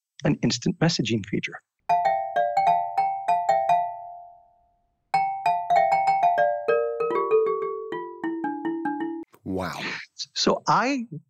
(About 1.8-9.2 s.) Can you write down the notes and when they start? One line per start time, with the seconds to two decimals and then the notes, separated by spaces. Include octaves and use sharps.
1.89 F5 A5
2.05 E5 G5
2.36 D5 F5
2.57 G5
2.67 F5 A5
2.98 G5 A#5
3.28 F5 A5
3.49 E5 G5
3.69 F5 A5
5.14 G5 A#5
5.46 F5 A5
5.70 F5
5.76 E5 G5
5.92 G5 A#5
6.07 G5 A#5
6.23 F5 A5
6.38 D5 F5
6.68 A#4 D5
7.00 A#4
7.11 F4
7.15 G4
7.31 A4
7.47 G4
7.62 G4
7.92 F4
8.24 E4
8.44 D4
8.65 E4
8.85 D4
9.00 E4